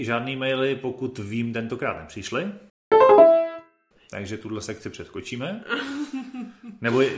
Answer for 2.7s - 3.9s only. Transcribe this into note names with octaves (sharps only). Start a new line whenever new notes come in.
A4
C5
G#4
E4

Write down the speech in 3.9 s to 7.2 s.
Takže tuhle sekci předskočíme. Nebo